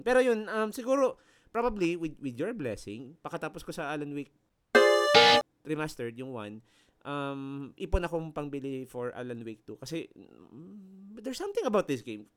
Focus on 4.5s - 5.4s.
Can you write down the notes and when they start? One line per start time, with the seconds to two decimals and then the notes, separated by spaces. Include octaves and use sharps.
4.75 F4 G#4 C5 D5
5.15 B3 D#4 A#4 G#5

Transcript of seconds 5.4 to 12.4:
Remastered, yung one, um, ipon akong pangbili for Alan Wake 2. Kasi, mm, there's something about this game.